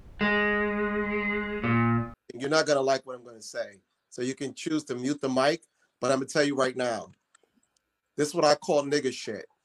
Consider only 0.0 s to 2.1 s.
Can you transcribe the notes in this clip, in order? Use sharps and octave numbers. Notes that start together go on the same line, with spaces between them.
G#3
A#2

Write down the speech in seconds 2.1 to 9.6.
You're not gonna like what I'm gonna say, so you can choose to mute the mic but I'm gonna tell you right now, this is what I call nigger shit.